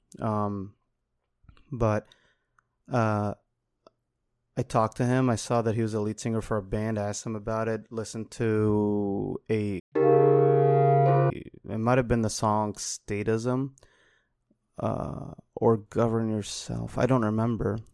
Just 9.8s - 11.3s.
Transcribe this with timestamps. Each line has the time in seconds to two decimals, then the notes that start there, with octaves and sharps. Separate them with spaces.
9.95 C#3 D#4 G4 A#4
11.06 F4 G#4 C5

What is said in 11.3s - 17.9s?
It might have been the song "Statism," uh, or "Govern Yourself." I don't remember.